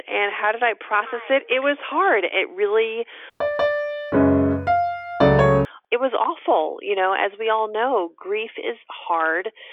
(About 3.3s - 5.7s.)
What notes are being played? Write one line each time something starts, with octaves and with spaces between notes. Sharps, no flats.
D5
D5
F#2 C#3 G#3 C#4 B4
F5
C#2 C#3 F#3 A3 D5
C#5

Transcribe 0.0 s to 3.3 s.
And how did I process it? It was hard. It really,